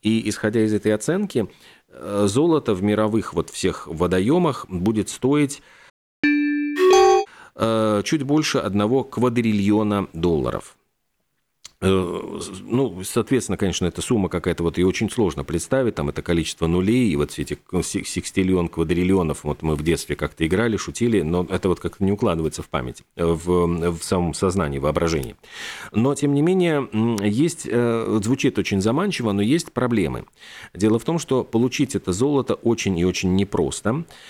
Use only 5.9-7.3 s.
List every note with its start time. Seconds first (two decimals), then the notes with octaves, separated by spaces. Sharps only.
6.24 D4
6.78 F#4
6.91 G#4 G5